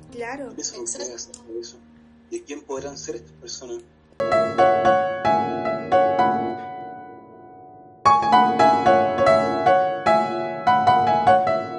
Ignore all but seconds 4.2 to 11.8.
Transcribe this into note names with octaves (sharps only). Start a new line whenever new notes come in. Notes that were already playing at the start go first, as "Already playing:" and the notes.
Already playing: C#5 E5
E5
C#5 F#5
C#5 F#5
E5 G#5
E5
C#5 F#5
F#5 B5
G#5 C#6
G#5
F#5 B5
E5 G#5
C#5 F#5
C#5
E5
C#5 F#5
E5 G#5
F#5 B5
F#5 B5
E5 G#5
C#5 F#5
E5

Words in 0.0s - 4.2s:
Claro. eso? ¿De quién podrán ser estas personas?